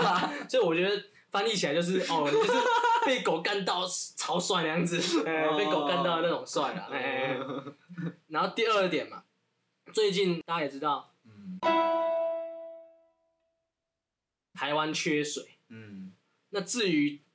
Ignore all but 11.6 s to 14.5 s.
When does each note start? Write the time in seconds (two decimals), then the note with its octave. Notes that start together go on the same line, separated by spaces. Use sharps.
11.63 E4 E5 F#5 B5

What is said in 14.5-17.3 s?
台湾缺水，嗯。那至于